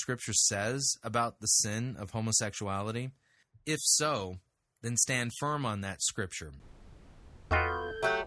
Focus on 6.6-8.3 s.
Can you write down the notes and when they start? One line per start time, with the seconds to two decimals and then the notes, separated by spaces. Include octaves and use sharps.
7.51 E2 B3 F4 F#4 A4 D#5 G5 G6
8.03 F#3 A3 G4 F#5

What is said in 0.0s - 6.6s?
scripture says about the sin of homosexuality? If so, then stand firm on that scripture.